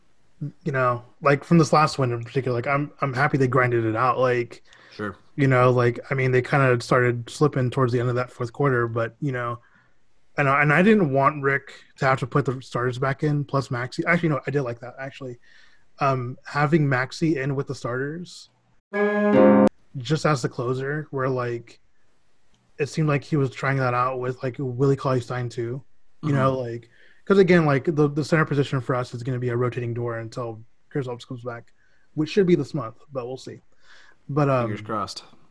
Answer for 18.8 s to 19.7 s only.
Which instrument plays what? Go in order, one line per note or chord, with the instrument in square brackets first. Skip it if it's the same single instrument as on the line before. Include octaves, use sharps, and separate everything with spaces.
[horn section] G#3 [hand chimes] G#6
[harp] G#2 C3 [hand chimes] C#4 F4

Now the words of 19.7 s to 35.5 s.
just as the closer, where like it seemed like he was trying that out with like Willie Cauley Stein too. You know, like because again, like the the center position for us is going to be a rotating door until Kristaps comes back, which should be this month, but we'll see. But um, Fingers crossed.